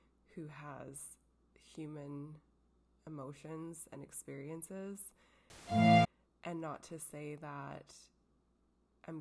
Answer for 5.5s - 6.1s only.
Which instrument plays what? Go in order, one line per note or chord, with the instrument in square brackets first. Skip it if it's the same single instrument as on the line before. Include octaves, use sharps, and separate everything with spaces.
[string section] A2 E3 F5